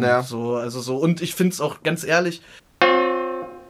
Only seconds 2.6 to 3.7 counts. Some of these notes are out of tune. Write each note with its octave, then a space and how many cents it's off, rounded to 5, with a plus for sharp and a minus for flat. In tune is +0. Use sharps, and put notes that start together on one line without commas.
C4 +0 F4 +35 C#5 +0